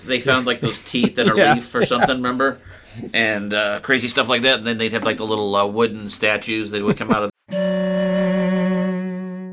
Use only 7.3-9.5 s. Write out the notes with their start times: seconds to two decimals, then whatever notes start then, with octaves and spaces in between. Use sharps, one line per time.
7.52 F#3 D5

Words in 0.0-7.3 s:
They found like those teeth in a Yeah. leaf or something. Remember? And uh, crazy stuff like that. And then they'd have like the little uh, wooden statues that would come out of